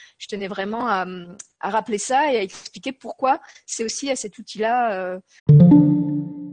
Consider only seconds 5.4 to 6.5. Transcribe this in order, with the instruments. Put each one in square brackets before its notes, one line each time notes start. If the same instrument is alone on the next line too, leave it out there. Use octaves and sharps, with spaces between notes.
[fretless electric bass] D3
F3
D4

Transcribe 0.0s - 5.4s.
je tenais vraiment à, rappeler ça et à expliquer pourquoi c'est aussi à cet outil-là euh,